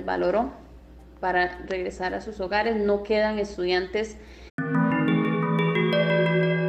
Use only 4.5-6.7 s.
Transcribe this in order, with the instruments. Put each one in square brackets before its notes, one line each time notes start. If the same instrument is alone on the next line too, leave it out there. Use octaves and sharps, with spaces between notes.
[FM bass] D#3 [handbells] C4
[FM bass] E3 [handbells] A3
[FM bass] D#3 [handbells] D#4
[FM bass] E3 [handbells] G#4
[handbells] G#4
A3
G#4
[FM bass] E3 [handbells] F#4
[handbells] D5
F#4
F#4
D5